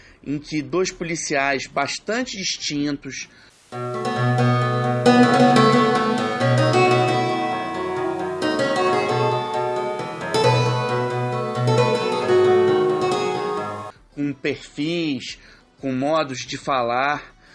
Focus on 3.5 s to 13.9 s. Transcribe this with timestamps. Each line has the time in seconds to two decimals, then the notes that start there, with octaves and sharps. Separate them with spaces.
3.72 B2
3.94 A3
4.05 B3
4.16 B2
4.38 B2 B3
4.61 A3
4.84 B2
5.06 E3 B3
5.23 A3
5.28 C#3
5.34 C#4
5.40 B3
5.50 F#2
5.56 A3
5.72 A3 B3
5.95 E3 A3
6.18 A2 B3
6.40 B2 C#4
6.58 A3 D#4
6.73 F#4
6.85 B2
6.91 E4
7.08 A3 E4
7.29 D#3
7.52 F#2
7.74 F#3
7.96 D#3
8.19 F#2
8.42 A3 D#4
8.59 C#4
8.64 D#3
8.76 F#4
8.87 G#2
8.93 G#4
9.08 B2 A4
9.31 G#3
9.54 B2
9.76 G#3
9.99 E3
10.21 F#2
10.34 A4
10.43 B2 B4
10.66 A3
10.89 B2
11.10 B2
11.32 A3
11.55 B2
11.67 A4
11.77 A3 B4
11.95 A4
12.00 F#3
12.12 G#4
12.22 G#2
12.28 F#4
12.44 A3
12.68 D#3
12.90 G#2
13.01 F#4
13.11 F#3 G#4
13.35 D#3
13.57 G#2